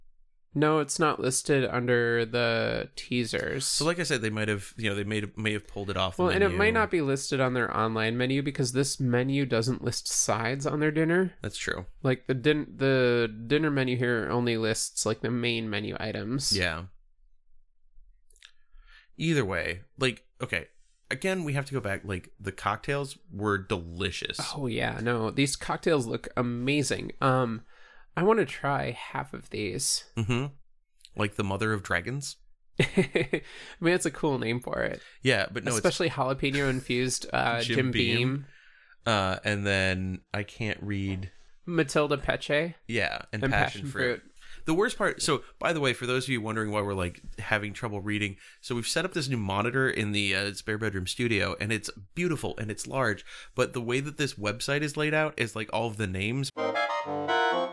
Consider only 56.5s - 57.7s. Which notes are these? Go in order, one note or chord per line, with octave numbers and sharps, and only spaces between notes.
A2 C4 D#4 A#4 C6
D5 E5 F5 G#5 D6
D5 A#5 C6 D#6
G2 D3
E4 F4 A#4 E5 F#5 B5
F3 C4 C#6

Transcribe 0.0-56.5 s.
no, it's not listed under the teasers. So, like I said, they might have, you know, they may have, may have pulled it off. The well, and it menu. might not be listed on their online menu because this menu doesn't list sides on their dinner. That's true. Like the din- the dinner menu here only lists like the main menu items. Yeah. Either way, like, okay, again, we have to go back. Like, the cocktails were delicious. Oh yeah, no, these cocktails look amazing. Um, I want to try half of these. Mm-hmm. Like the mother of dragons. I mean, it's a cool name for it, Yeah, but no, especially jalapeno infused uh, Jim Jim, Beam. Beam, uh, and then I can't read. Matilda Peche, Yeah, and, and passion, fruit. The worst part. So, by the way, for those of you wondering why we're like having trouble reading, so we've set up this new monitor in the uh, spare bedroom studio, and it's beautiful and it's large. But the way that this website is laid out is like all of the names